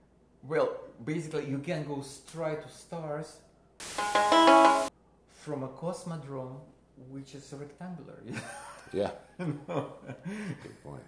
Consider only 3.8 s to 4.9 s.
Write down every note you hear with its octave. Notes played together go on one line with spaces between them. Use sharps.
G#3
G#3
E4
C#4
G#3